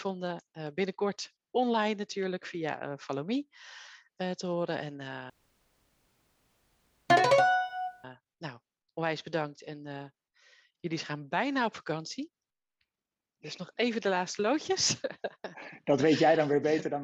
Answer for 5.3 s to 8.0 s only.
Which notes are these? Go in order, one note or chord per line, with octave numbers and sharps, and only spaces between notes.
F4
F#4
B4
C#5
F#5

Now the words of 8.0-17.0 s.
nou, onwijs bedankt. En jullie gaan bijna op vakantie. Dus nog even de laatste loodjes. Dat weet jij dan weer beter dan